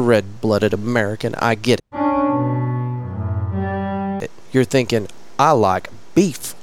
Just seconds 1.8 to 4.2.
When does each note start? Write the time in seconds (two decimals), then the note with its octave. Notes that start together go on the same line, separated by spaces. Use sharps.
1.93 C#4 D4
2.29 B2
3.04 F#2 A2
3.54 G3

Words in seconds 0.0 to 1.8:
a red blooded American. I get